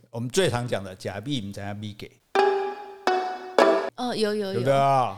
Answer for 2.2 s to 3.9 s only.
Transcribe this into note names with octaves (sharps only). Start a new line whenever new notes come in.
G4 G#4
F#4
G3 E4 C#5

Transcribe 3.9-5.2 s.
哦，有有有，对啊？